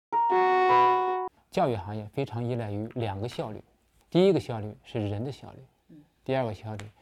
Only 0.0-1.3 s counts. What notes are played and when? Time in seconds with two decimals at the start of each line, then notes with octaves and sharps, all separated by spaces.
0.12 A#4
0.31 F#4
0.69 B4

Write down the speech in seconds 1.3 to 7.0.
教育行业非常依赖于两个效率，第一个效率是人的效率，第二个效率